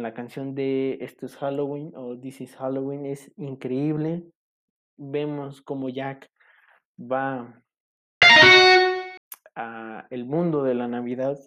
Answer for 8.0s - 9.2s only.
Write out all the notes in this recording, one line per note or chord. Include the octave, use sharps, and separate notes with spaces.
F5
A#5
D#5
F#4